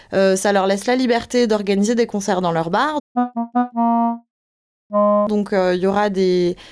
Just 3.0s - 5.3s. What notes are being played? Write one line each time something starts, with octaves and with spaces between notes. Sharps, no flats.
B3
A#3
B3
A#3
G#3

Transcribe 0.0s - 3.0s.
ça leur laisse la liberté d'organiser des concerts dans leur bar.